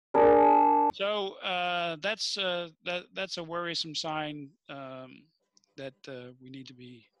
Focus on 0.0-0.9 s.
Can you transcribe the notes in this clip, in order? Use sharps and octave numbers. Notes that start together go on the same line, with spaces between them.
D4 G#4 A#4